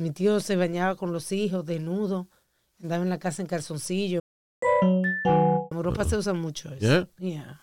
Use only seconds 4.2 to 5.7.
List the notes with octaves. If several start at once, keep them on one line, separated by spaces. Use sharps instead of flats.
B4 C5 D5 B5 B6
F#3 C#5
A6
D#3 F#3 B4 F#5 G#5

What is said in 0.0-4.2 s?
Mi tío se bañaba con los hijos desnudo. Andaba en la casa en calzoncillo.